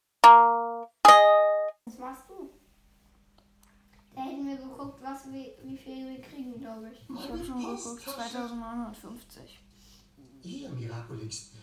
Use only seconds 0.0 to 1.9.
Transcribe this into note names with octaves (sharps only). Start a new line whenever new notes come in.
A#3
G#4 D#5